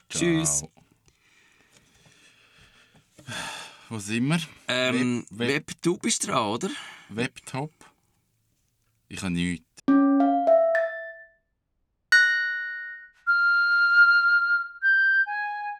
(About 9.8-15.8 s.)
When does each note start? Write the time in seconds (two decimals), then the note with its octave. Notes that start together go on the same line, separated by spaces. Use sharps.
9.88 C#4
10.20 F5
10.47 E5
10.75 A6
12.12 F#6 A#6
13.27 F6
14.82 G6
15.26 G#5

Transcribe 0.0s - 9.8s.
Ciao. Tschüss. Wo sind wir? Ähm, Web, Web, Web, du bist dran, oder? Webtop? Ich habe nichts.